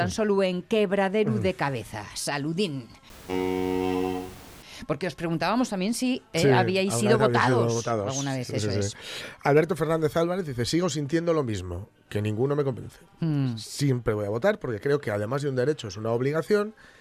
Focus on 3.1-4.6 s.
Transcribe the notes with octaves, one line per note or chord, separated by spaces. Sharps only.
F#2